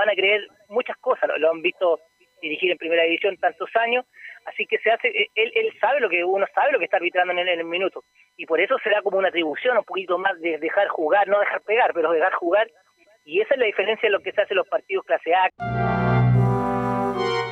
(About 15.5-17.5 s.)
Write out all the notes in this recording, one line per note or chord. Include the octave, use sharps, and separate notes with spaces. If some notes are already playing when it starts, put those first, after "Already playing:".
B1 B2 A3 G4 F5
G3 B3 G4
F#4 A#4 F#5 C6